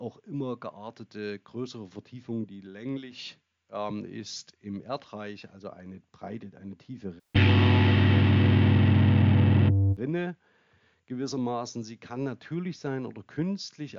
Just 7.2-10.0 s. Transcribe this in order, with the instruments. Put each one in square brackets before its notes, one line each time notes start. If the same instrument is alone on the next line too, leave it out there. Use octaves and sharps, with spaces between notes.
[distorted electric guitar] C#2 B2 [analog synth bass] G2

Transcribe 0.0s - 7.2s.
auch immer geartete größere Vertiefung, die länglich ähm, ist im Erdreich, also eine breite, eine tiefe